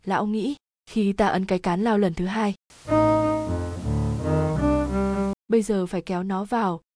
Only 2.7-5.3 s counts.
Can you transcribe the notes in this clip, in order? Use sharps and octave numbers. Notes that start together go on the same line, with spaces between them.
A1 D#4
F2
D2 A2
F2 D#3
C2 D4
G3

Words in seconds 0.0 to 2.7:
Lão nghĩ, khi ta ấn cái cán lao lần thứ hai,